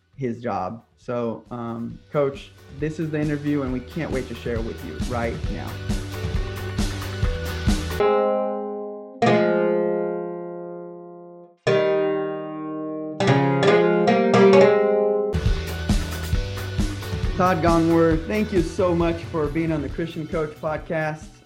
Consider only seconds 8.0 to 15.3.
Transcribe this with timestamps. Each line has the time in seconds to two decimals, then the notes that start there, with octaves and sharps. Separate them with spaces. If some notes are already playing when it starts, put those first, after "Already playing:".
Already playing: G#3 C4
9.22 A#3
9.26 F3 G#3
11.67 D#3 G3
13.20 G3
13.27 C#3 F3
13.63 G3
13.67 F3 G#3
14.07 G3 A#3
14.34 G3 A#3
14.53 C#4
14.61 G#3 C4